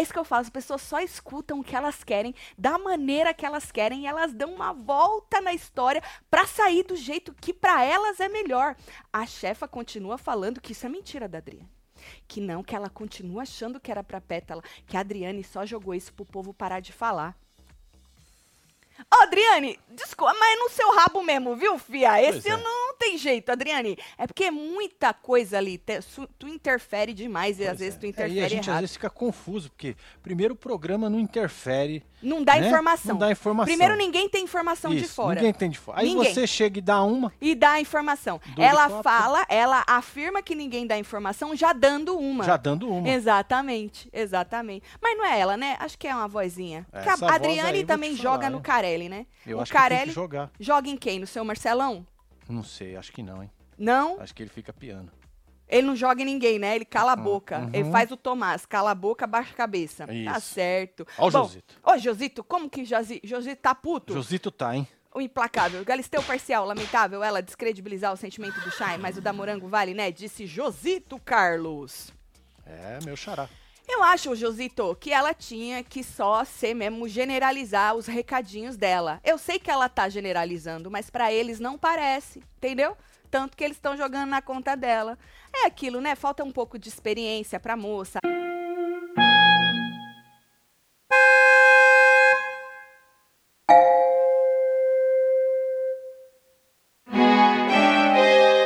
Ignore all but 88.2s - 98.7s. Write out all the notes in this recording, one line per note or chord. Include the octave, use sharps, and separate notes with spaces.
F4
B2 F3 A#3 G#5
C5 G#5
C5 F5 G#5
G#3 B3 F#4 G#4
G#3 C#4 D4 E5 G5
G4 C5 D#5 G#5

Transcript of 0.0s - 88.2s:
É, isso que eu falo, as pessoas só escutam o que elas querem, da maneira que elas querem, e elas dão uma volta na história pra sair do jeito que pra elas é melhor. A chefa continua falando que isso é mentira da Adriane. Que não, que ela continua achando que era pra Pétala, que a Adriane só jogou isso pro povo parar de falar. Ô, Adriane, desculpa, mas é no seu rabo mesmo, viu, fia? Esse é. não tem jeito, Adriane. É porque é muita coisa ali. te- su- Tu interfere demais e às vezes é. tu É, interfere e a gente errado. às vezes fica confuso, porque primeiro o programa não interfere. Não dá né? informação. Não dá informação. Primeiro, ninguém tem informação de Isso, fora. Ninguém tem de fora. Aí Ninguém. você chega e dá uma. E dá a informação. Ela fala, ela afirma que ninguém dá informação já dando uma. Já dando uma. Exatamente, exatamente. Mas não é ela, né? Acho que é uma vozinha. Essa Porque a voz aí Adriane eu vou também joga no hein? Carelli, né? Eu o acho que tem Carelli que jogar. joga em quem? No seu Marcelão? Não sei, acho que não, hein? Não? Acho que ele fica piano. Ele não joga em ninguém, né? Ele cala a boca. uhum. Ele faz o Tomás, cala a boca, baixa a cabeça. Tá Isso. certo. Ó o Bom, Josito. Ô, Josito, como que Josi, Josito tá puto? Josito tá, hein? O implacável. Galisteu parcial, lamentável ela descredibilizar o sentimento do Shai, mas o da Morango vale, né? Disse Josito Carlos. É, meu xará. Eu acho, Josito, que ela tinha que só ser mesmo generalizar os recadinhos dela. Eu sei que ela tá generalizando, mas pra eles não parece, entendeu? Tanto que eles estão jogando na conta dela. É aquilo, né? Falta um pouco de experiência pra moça.